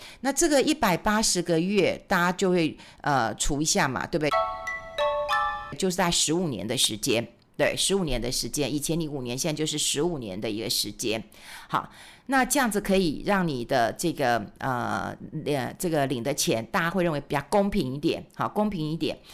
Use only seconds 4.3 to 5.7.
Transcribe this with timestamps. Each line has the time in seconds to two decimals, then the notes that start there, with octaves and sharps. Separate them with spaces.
4.31 E5 F#5 A5 C#6 E6
4.67 B6
4.98 D5 A5 C#6
5.29 G#5 C6 D6 E6 A6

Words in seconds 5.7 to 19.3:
就是在十五年的时间。对，十五年的时间，以前你五年，现在就是十五年的一个时间。好，那这样子可以让你的这个呃，领这个领的钱，大家会认为比较公平一点，好，公平一点。